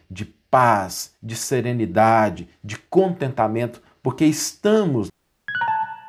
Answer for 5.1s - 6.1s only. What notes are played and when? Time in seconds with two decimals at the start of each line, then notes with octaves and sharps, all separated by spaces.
5.48 G#6
5.55 F#6
5.61 A#5
5.68 A5